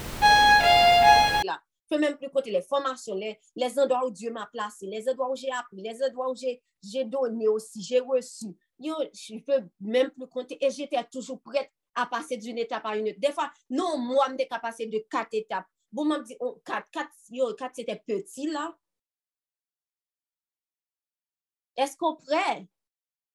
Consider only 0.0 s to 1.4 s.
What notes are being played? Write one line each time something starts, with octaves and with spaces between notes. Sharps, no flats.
G#5
F5
G#5